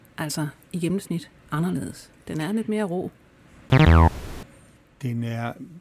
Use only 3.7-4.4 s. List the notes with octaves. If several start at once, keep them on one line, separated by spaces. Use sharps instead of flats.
C3
D#3
E2